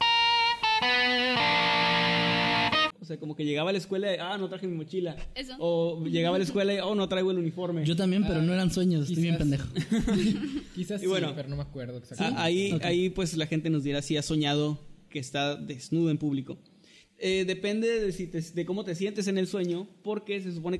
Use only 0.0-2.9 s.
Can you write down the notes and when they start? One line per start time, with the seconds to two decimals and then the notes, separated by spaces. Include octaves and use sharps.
0.01 A#4
0.63 A4
0.82 B3
1.37 A#3 D4
2.73 D#4 D#5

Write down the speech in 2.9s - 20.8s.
O sea, como que llegaba a la escuela y, ah, no traje mi mochila. Eso. O llegaba a la escuela y, oh, no traigo el uniforme. Yo también, pero Ah, no eran sueños, estoy bien pendejo. Quizás Y bueno. sí, pero no me acuerdo Ah, exactamente. ahí, Ok. ahí pues la gente nos dirá si ha soñado que está desnudo en público. Eh, depende de, si te- de cómo te sientes en el sueño, porque se supone